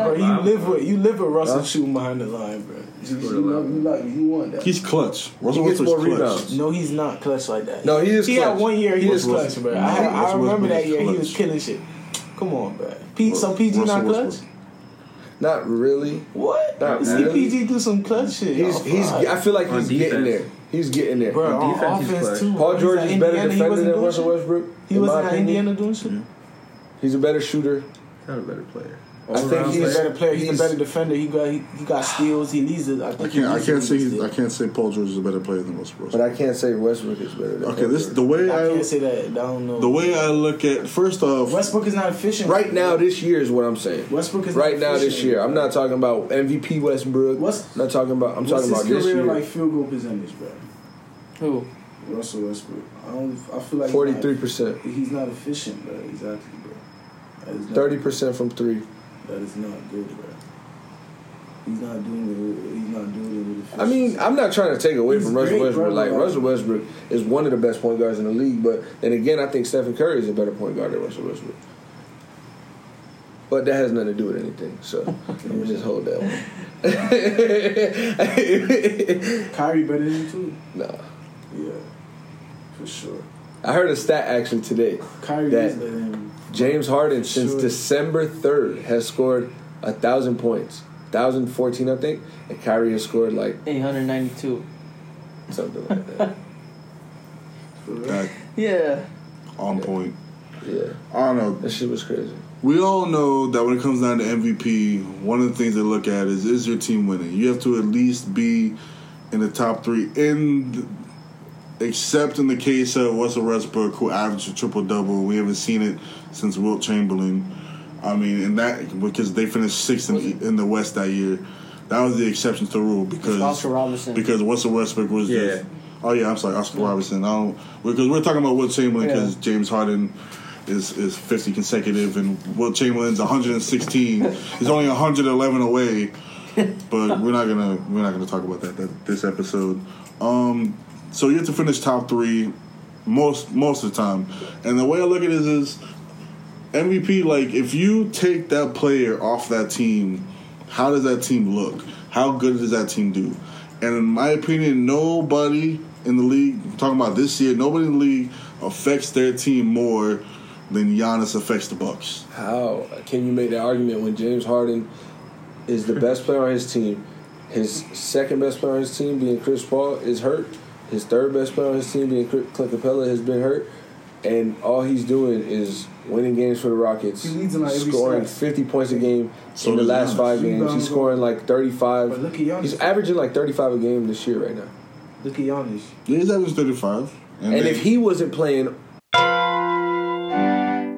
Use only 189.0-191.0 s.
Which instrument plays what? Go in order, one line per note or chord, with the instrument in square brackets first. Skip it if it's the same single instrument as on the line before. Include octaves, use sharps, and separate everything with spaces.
[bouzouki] F3 B4 [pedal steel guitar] F5 [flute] B5
[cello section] G3 B3 D4 [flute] F#5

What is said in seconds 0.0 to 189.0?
Bro, you live with you live with Russell Huh? shooting behind the line, bro. You, Scored know, you like you want that. He's clutch. Russell He gets Westbrook's more clutch. rebounds. no, he's not clutch like that. No, he is He clutch. had one year he, He was is clutch, clutch. bro. I, I remember Westbrook that is year he was killing shit. Come on, bro. Pete, so PG Russell not clutch? Westbrook. Not really. What? Not You see really. PG do some clutch shit. He's Y'all he's. I feel like he's getting there. He's getting there. bro on on defense, he's offense clutch. too. Paul George is better Indiana, defender than doing Russell shit. Westbrook. He in wasn't my at opinion. Indiana doing shit. Mm-hmm. He's a better shooter. Not a better player. I think He's he's- a better player. He's, he's- a better defender. He got he, he got steals. He leads it. I, I think he can't. I can't say. He's. I can't say Paul George is a better player than Russell But I can't say Westbrook is better than Okay, this George. the way I I can't say that. I don't know. the way I look at first off. Westbrook is not efficient Right now, this year is what I'm saying. Westbrook is Right not now, this year. I'm not talking about MVP Westbrook. What's- I'm not talking about. I'm talking about his this career year. like field goal percentage, bro? Who? Russell Westbrook. I don't. I feel like Forty three percent, He's not, efficient, bro. Exactly, bro. That is not, thirty percent from three. That is not good, bro. He's not doing it. He's not doing it with efficiency. I mean, I'm not trying to take away He's from Russell great, Westbrook. bro, Like but- Russell Westbrook is one of the best point guards in the league, but then again, I think Stephen Curry is a better point guard than Russell Westbrook. But that has nothing to do with anything. So let me just hold that one. Kyrie better than you too. no, Yeah, for sure. I heard a stat actually today. Kyrie That- is better than him. James Harden since Sure. December third has scored a thousand points, thousand fourteen I think, and Kyrie has scored like Eight hundred ninety two. something like that. For real. That Yeah. on point. Yeah, I don't know. that shit was crazy. We all know that when it comes down to MVP, one of the things they look at is is your team winning. You have to at least be in the top three. In except in the case of Russell Westbrook, who averaged a triple double, we haven't seen it since Wilt Chamberlain. I mean, and that because they finished sixth in, in the West that year. That was the exception to the rule because Oscar Robertson. because Russell Westbrook was Yeah. just. Oh yeah, I'm sorry, Oscar Robertson. I don't because we're talking about Wilt Chamberlain Yeah. because James Harden is is 50 consecutive and Wilt Chamberlain's 116. He's only 111 away. But we're not gonna we're not gonna talk about that, that this episode. Um, so you have to finish top three most most of the time, and the way I look at it is, is MVP. Like if you take that player off that team, how does that team look? How good does that team do? And in my opinion, nobody in the league, I'm talking about this year, nobody in the league affects their team more than Giannis affects the Bucks. How can you make that argument when James Harden is the best player on his team? His second best player on his team, being Chris Paul, is hurt. His third best player on his team, being Clint Capela, has been hurt. And all he's doing is winning games for the Rockets, He leads in, like, scoring stat. 50 points a game So in the last Giannis. five games. Um, he's scoring like 35. But look at Giannis. He's averaging like 35 a game this year right now. Look at Giannis. Yeah, he's averaging 35. And they- if he wasn't playing